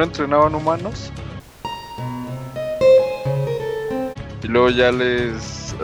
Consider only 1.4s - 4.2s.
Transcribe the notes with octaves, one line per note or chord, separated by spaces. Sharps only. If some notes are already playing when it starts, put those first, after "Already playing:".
A#5
B2
C3
D#5
C5
G#5
C#3
A#4
A4
C4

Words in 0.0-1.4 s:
entrenaban humanos